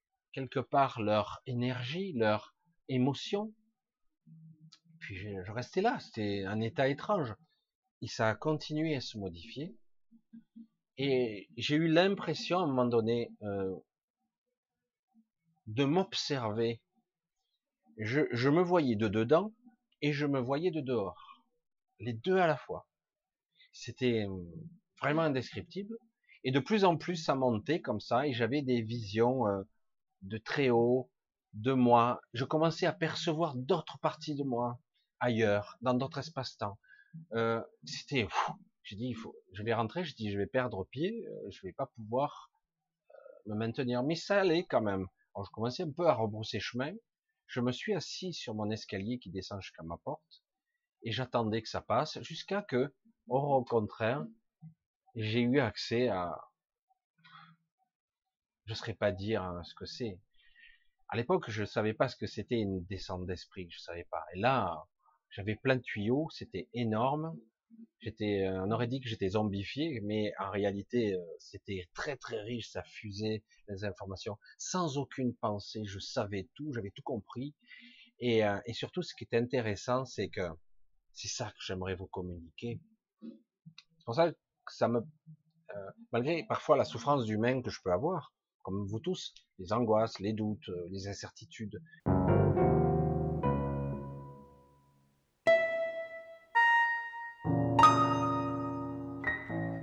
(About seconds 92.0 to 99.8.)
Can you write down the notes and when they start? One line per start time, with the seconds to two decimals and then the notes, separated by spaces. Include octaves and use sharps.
92.06 C#2 F#2
92.28 G1 F3 A3 A#4 C#5
92.57 D#2 C3 F3 F#4
93.43 C#2 B4
95.47 E5
96.56 A#5
97.44 E2 A#2 C#3
97.79 A#5 D#6
99.24 A#6 B6
99.49 A1